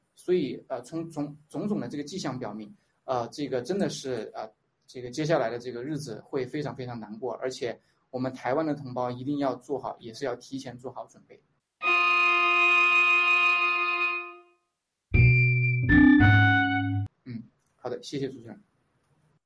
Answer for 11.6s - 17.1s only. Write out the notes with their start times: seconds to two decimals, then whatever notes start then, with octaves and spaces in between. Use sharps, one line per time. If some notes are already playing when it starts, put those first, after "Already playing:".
11.82 F4 D#6
15.14 B2 D7
15.89 C4 D4 A6
16.20 G#2 C#4 F#5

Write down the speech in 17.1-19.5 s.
嗯，好的，谢谢主持人。